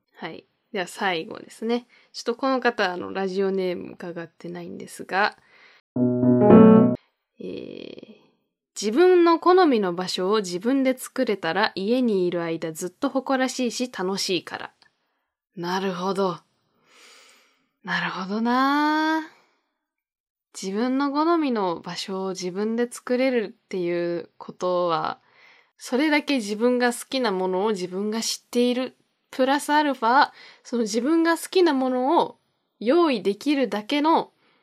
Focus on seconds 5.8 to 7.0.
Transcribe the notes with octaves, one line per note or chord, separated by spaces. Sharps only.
B2
B2
G#3
B2 F#3 A3
B2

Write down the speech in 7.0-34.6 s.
えー、自分の好みの場所を自分で作れたら家にいる間ずっと誇らしいし楽しいから。なるほど。なるほどな自分の好みの場所を自分で作れるっていうことはそれだけ自分が好きなものを自分が知っている。プラスアルファ、その自分が好きなものを用意できるだけの、